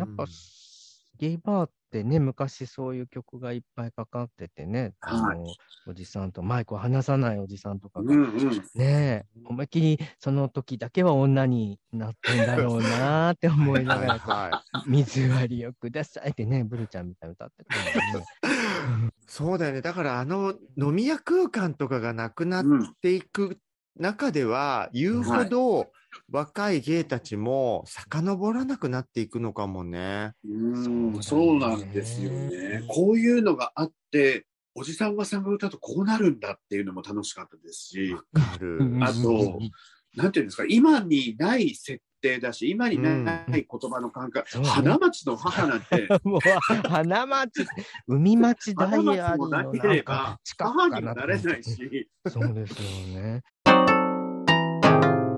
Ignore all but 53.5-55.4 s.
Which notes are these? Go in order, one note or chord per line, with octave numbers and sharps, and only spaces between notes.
F#3 C4 D#4 F#4 C5 D5
A4
E3 A#5
A2 C3 D#3 D#4 G4 G#4
F4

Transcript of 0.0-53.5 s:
やっぱ、ゲイバーってね、昔そういう曲がいっぱいかかっててね、あはいの、おじさんと、マイクを離さないおじさんとかが、うんうん。ねえ、思いっきりその時だけは女になってんだろうなーって思いながら、は水割りをくださいってね、ブルちゃんみたいに歌ってたね。い。そうだよね。だからあの飲み屋空間とかがなくなっうん。ていく中では、言うほど若い芸たちも遡らなくなっていくのかもね。うん、そそうなんですよね。こういうのがあって、おじさんがさんが歌うとこうなるんだっていうのも楽しかったですし、ある。うんあと、なんていうんですか、今にない設定だし、今にない言葉の感覚、そうね花町の母なんて、 もう、花町、海町ダ花イアリー町もなのければ母にもなれないし、そうですよね。